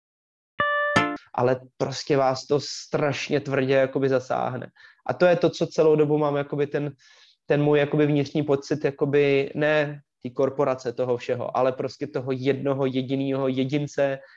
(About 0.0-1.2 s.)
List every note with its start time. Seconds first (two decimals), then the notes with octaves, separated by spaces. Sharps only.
0.60 D5
0.96 D4 F4 A4